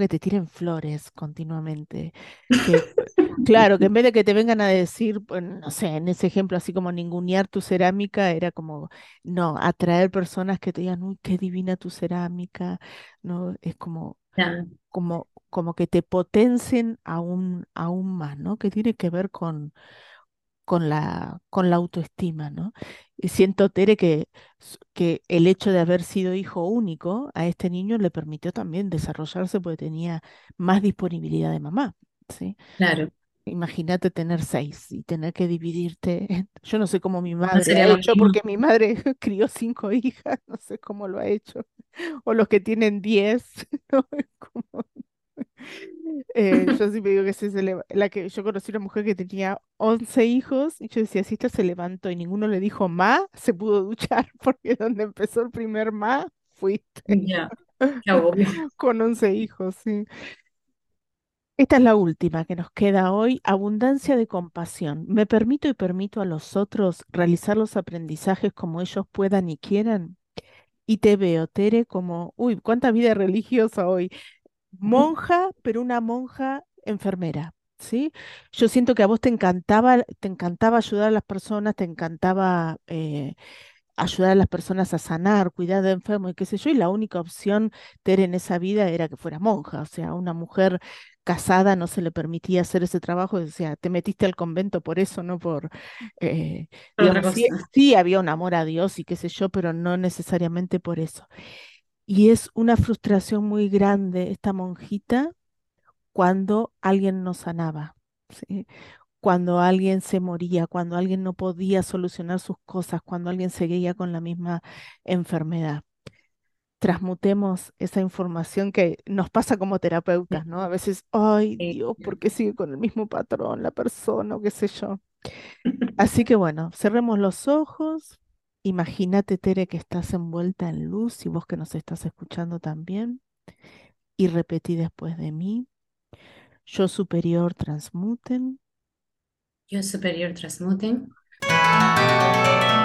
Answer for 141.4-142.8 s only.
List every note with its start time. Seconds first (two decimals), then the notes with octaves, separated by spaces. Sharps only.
141.42 C#5
141.49 E3 B4
141.64 A4
141.73 A3
141.80 F#4
141.96 B2 G4
142.09 F#4
142.20 F#3 G4
142.34 A4
142.44 F#3 D5
142.61 E5
142.69 A3